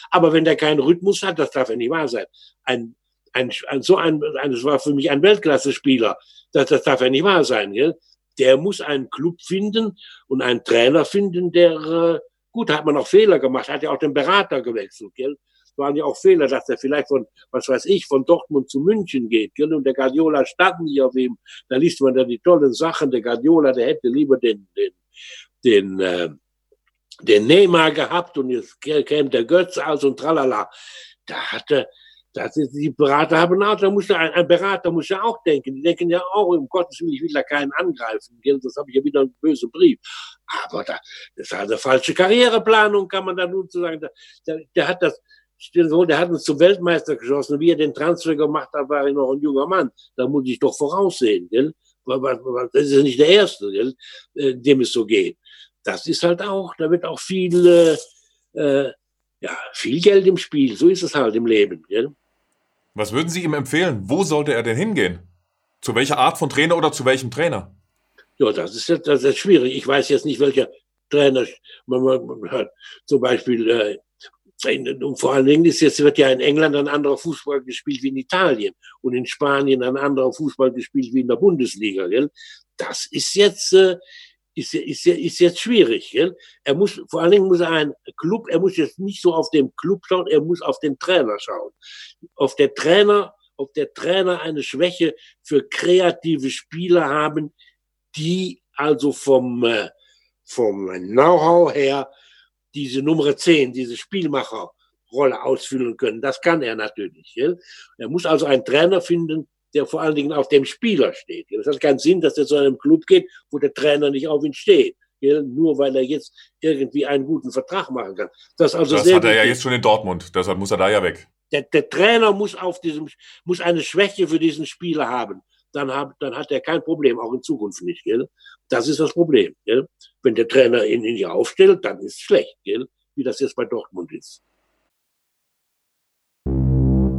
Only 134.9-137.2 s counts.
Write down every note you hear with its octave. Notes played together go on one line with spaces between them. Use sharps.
C2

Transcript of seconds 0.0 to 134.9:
Aber wenn der keinen Rhythmus hat, das darf ja nicht wahr sein. Ein, ein, ein so ein, ein, das war für mich ein Weltklasse-Spieler. Das, das darf ja nicht wahr sein, gell? Der muss einen Club finden und einen Trainer finden, der, äh, gut, hat man auch Fehler gemacht, hat ja auch den Berater gewechselt, gell? waren ja auch Fehler, dass er vielleicht von, was weiß ich, von Dortmund zu München geht, gell? Und der Guardiola stand nicht auf ihm. Da liest man dann die tollen Sachen. Der Guardiola, der hätte lieber den, den, den, äh, den Neymar gehabt und jetzt käme der Götze aus und tralala. Da hatte, Das ist, die Berater haben auch, da muss ein, ein Berater muss ja auch denken. Die denken ja auch, um Gottes Willen, ich will da keinen angreifen. Das habe ich ja wieder einen bösen Brief. Aber da, das ist eine falsche Karriereplanung, kann man da nun zu sagen. Der, der hat das, der hat uns zum Weltmeister geschossen. Wie er den Transfer gemacht hat, war er noch ein junger Mann. Da muss ich doch voraussehen, gell? Das ist nicht der Erste, gell? Äh, dem es so geht. Das ist halt auch, da wird auch viel, äh, äh ja, viel Geld im Spiel. So ist es halt im Leben. Gell? Was würden Sie ihm empfehlen? Wo sollte er denn hingehen? Zu welcher Art von Trainer oder zu welchem Trainer? Ja, das ist, das ist schwierig. Ich weiß jetzt nicht, welcher Trainer man, man, hat. Zum Beispiel, äh, und vor allen Dingen ist jetzt wird ja in England ein anderer Fußball gespielt wie in Italien und in Spanien ein anderer Fußball gespielt wie in der Bundesliga. Gell? Das ist jetzt äh, ist, ist, ist jetzt schwierig. Gell? Er muss, vor allen Dingen muss er ein Club, er muss jetzt nicht so auf den Club schauen, er muss auf den Trainer schauen. Auf der Trainer, auf der Trainer eine Schwäche für kreative Spieler haben, die also vom, äh, vom Know-how her diese Nummer 10, diese Spielmacherrolle ausfüllen können. Das kann er natürlich. Gell? Er muss also einen Trainer finden, der vor allen Dingen auf dem Spieler steht. Das hat keinen Sinn, dass er zu einem Club geht, wo der Trainer nicht auf ihn steht. Nur weil er jetzt irgendwie einen guten Vertrag machen kann. Das, also das hat er ja jetzt schon in Dortmund, deshalb muss er da ja weg. Der, der Trainer muss auf diesem, muss eine Schwäche für diesen Spieler haben. Dann, hab, dann hat er kein Problem, auch in Zukunft nicht. Gell? Das ist das Problem. Gell? Wenn der Trainer ihn, ihn hier aufstellt, dann ist es schlecht, gell? wie das jetzt bei Dortmund ist.